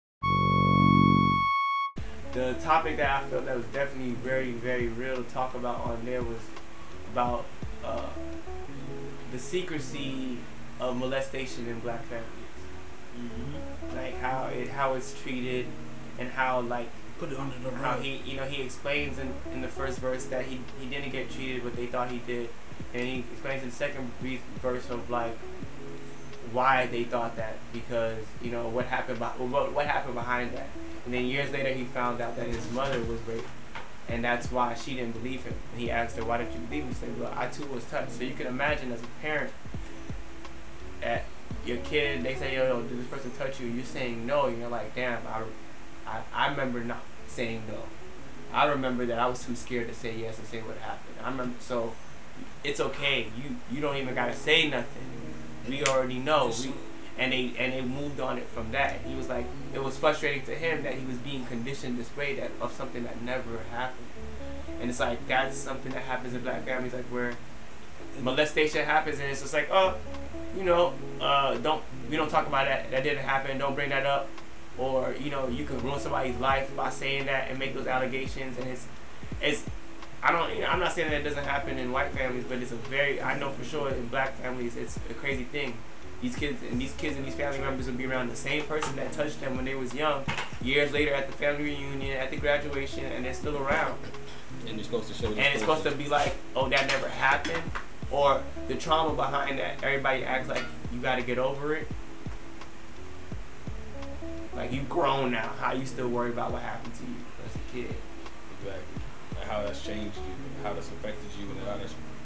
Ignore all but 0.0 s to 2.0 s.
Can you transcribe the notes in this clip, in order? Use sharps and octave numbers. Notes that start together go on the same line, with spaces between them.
F#1 C#6